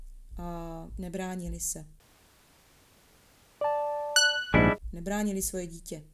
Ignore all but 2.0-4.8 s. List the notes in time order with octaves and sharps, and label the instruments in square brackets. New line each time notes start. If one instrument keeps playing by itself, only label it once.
[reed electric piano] D5 A5
[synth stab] F#6
[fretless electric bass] A#1 G#2 [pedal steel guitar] G3 D4 E4 [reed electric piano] G#4 D#5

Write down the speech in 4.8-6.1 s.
Nebránili svoje dítě.